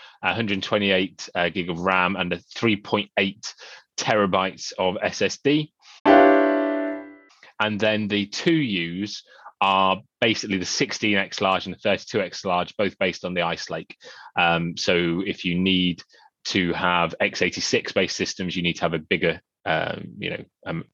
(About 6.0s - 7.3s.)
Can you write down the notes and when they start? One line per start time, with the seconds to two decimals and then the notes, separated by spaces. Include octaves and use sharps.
6.06 D4 E4 F4 G4 B4 C#5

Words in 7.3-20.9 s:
And then the two U's are basically the 16x large and the 32x large, both based on the Ice Lake. Um, so if you need to have x86 based systems, you need to have a bigger um, you know, um,